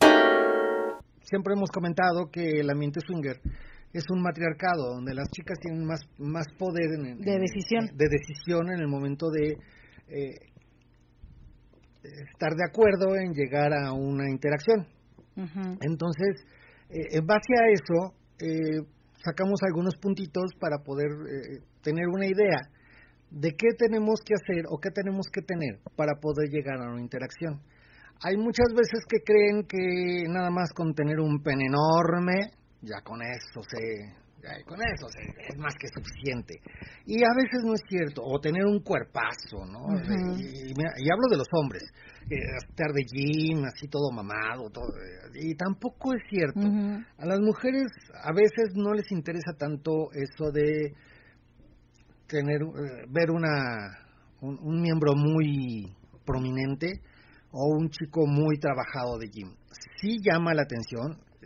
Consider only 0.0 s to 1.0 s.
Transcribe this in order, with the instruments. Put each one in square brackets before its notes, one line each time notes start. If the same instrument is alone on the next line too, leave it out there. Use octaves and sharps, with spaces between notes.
[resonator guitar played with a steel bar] A3 A#3 C#4 D#4 F#4 G4